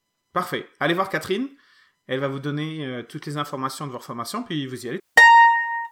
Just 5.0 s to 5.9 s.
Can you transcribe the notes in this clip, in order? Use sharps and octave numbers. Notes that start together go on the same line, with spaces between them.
A#5